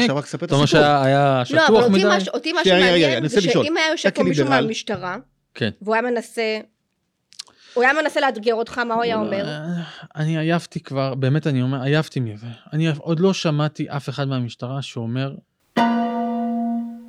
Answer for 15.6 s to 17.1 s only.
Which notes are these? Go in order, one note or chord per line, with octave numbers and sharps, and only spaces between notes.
A#3 B4 F5 A#5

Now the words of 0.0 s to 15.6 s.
עכשיו רק ספר את אתה אומר הסיפור. שהיה לא, שטוח אבל מדי? מה ש- אותי מה שמעניין זה רוצה. שאם היה יושב פה מישהו מהמשטרה, כן. והוא היה מנסה, הוא היה מנסה לאתגר אותך, מה הוא היה אומר? אני עייפתי כבר, באמת אני אומר, עייפתי מזה. אני עוד לא שמעתי אף אחד מהמשטרה שאומר,